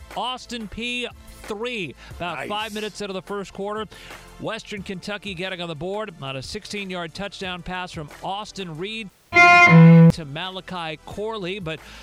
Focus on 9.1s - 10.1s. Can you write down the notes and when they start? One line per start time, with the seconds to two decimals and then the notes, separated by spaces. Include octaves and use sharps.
9.34 F4
9.69 E3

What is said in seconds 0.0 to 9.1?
Austin Peay, three. About Nice. five minutes into the first quarter. Western Kentucky getting on the board on a 16 yard touchdown pass from Austin Reed